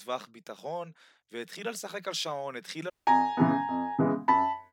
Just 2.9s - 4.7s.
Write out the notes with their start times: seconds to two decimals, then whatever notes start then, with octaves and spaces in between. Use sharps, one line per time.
3.07 F2 G#5 A#5
3.37 C#3 E3 G#3 B3
3.69 F2
3.98 C#3 E3 G#3 B3
4.28 F#2 A5 B5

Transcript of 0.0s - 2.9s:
טווח ביטחון, והתחילה לשחק על שעון, התחילה